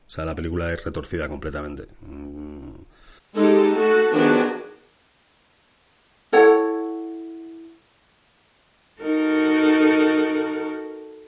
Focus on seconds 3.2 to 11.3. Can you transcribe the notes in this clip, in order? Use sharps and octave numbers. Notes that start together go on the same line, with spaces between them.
G#3 D#4 G4 A4
A3 F#4 A4
D#3 F3 B3 D4 F#4 G#4
E4 A4 C#5 F#5
D#4 F#4 A4 A#4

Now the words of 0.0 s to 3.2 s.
O sea, la película es retorcida completamente. Mm,